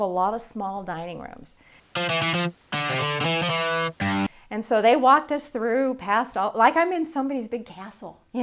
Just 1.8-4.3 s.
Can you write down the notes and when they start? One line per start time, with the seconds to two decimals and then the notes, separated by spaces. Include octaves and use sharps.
1.96 F3
2.10 E3
2.22 E3
2.34 F3
2.74 D3
2.90 C3
2.99 D3
3.21 D3
3.25 E3
3.43 F3
3.50 E3
4.01 G2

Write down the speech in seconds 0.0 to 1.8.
lot of small dining rooms.